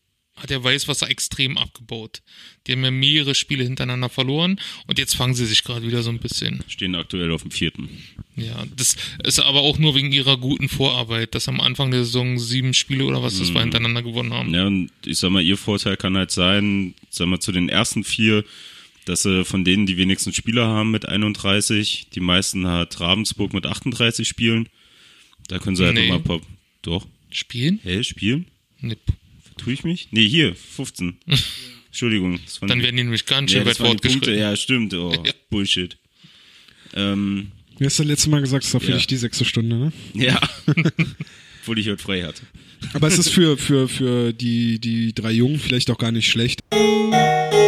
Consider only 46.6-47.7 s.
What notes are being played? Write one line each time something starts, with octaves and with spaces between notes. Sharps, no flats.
A3 G#4
D#3 F#4
D#3 G#4